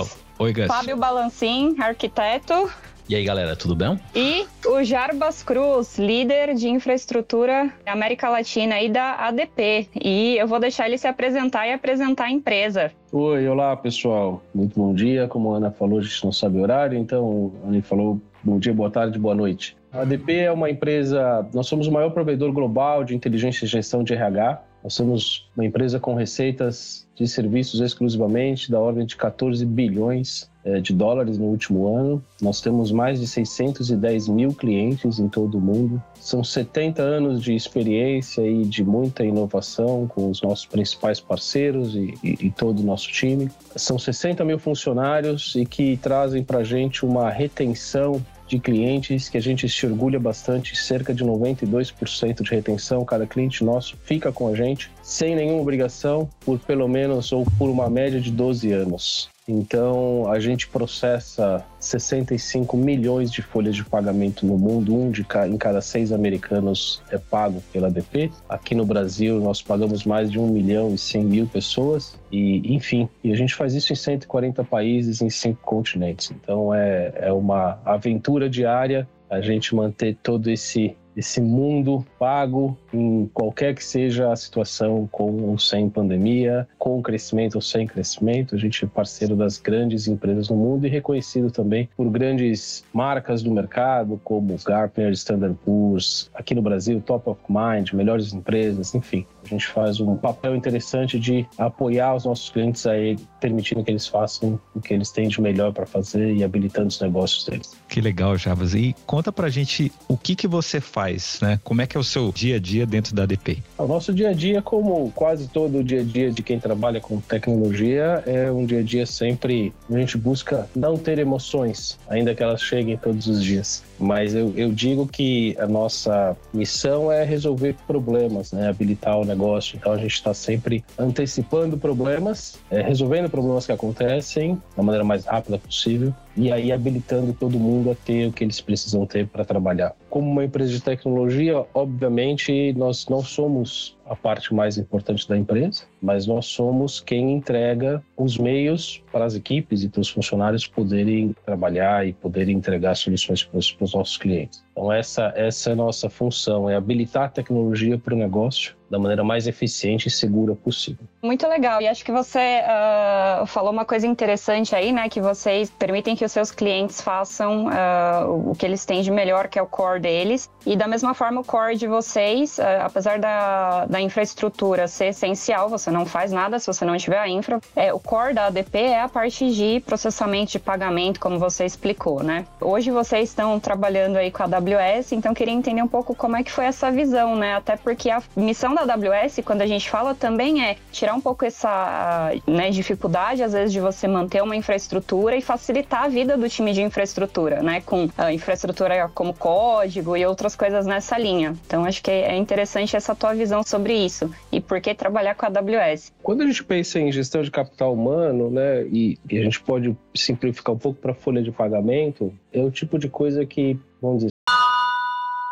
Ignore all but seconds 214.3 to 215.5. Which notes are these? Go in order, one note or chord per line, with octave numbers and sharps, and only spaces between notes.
B5 D#6 F#6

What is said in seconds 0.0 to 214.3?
Gus. Oi, Gus. Fábio Balancim, arquiteto. E aí, galera, tudo bem? E o Jarbas Cruz, líder de infraestrutura América Latina e da ADP. E eu vou deixar ele se apresentar e apresentar a empresa. Oi, olá, pessoal. Muito bom dia. Como a Ana falou, a gente não sabe o horário, então a Ana falou bom dia, boa tarde, boa noite. A ADP é uma empresa, nós somos o maior provedor global de inteligência e gestão de RH. Nós somos uma empresa com receitas de serviços exclusivamente da ordem de 14 bilhões é, de dólares no último ano. Nós temos mais de 610 mil clientes em todo o mundo. São 70 anos de experiência e de muita inovação com os nossos principais parceiros e, e, e todo o nosso time. São 60 mil funcionários e que trazem para a gente uma retenção de clientes que a gente se orgulha bastante, cerca de 92% de retenção. Cada cliente nosso fica com a gente sem nenhuma obrigação por pelo menos ou por uma média de 12 anos. Então, a gente processa 65 milhões de folhas de pagamento no mundo, um de ca... em cada seis americanos é pago pela BP. Aqui no Brasil, nós pagamos mais de 1 milhão e 100 mil pessoas. E, enfim, e a gente faz isso em 140 países, em cinco continentes. Então, é, é uma aventura diária a gente manter todo esse esse mundo pago em qualquer que seja a situação, com ou sem pandemia, com crescimento ou sem crescimento. A gente é parceiro das grandes empresas no mundo e reconhecido também por grandes marcas do mercado, como Gartner, Standard Poor's, aqui no Brasil, Top of Mind, melhores empresas, enfim. A gente faz um papel interessante de apoiar os nossos clientes aí, permitindo que eles façam o que eles têm de melhor para fazer e habilitando os negócios deles. Que legal, Javas. E conta pra gente o que que você faz, né? Como é que é o seu dia a dia dentro da ADP? O nosso dia a dia, como quase todo o dia a dia de quem trabalha com tecnologia, é um dia a dia sempre a gente busca não ter emoções, ainda que elas cheguem todos os dias. Mas eu, eu digo que a nossa missão é resolver problemas, né? Habilitar o negócio. Então a gente está sempre antecipando problemas, é, resolvendo problemas que acontecem da maneira mais rápida possível e aí habilitando todo mundo a ter o que eles precisam ter para trabalhar. Como uma empresa de tecnologia, obviamente nós não somos a parte mais importante da empresa, mas nós somos quem entrega os meios para as equipes e para os funcionários poderem trabalhar e poderem entregar soluções para os, para os nossos clientes. Então essa essa é a nossa função, é habilitar a tecnologia para o negócio da maneira mais eficiente e segura possível. Muito legal. E acho que você uh, falou uma coisa interessante aí, né? Que vocês permitem que os seus clientes façam uh, o que eles têm de melhor, que é o core deles. E da mesma forma, o core de vocês, uh, apesar da, da infraestrutura ser essencial, você não faz nada se você não tiver a infra. É, o core da ADP é a parte de processamento de pagamento, como você explicou, né? Hoje vocês estão trabalhando aí com a AWS, então queria entender um pouco como é que foi essa visão, né? Até porque a missão da AWS, quando a gente fala, também é tirar um pouco essa né, dificuldade, às vezes, de você manter uma infraestrutura e facilitar a vida do time de infraestrutura, né? Com infraestrutura como código e outras coisas nessa linha. Então, acho que é interessante essa tua visão sobre isso e por que trabalhar com a AWS. Quando a gente pensa em gestão de capital humano, né, e, e a gente pode simplificar um pouco para folha de pagamento, é o tipo de coisa que vamos dizer,